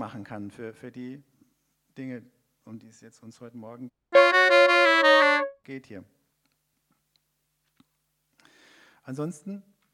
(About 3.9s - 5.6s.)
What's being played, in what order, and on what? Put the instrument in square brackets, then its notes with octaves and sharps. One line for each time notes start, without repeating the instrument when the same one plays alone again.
[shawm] F4 [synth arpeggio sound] C#5
[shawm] F#4
F4
F4
E4
D#4
D4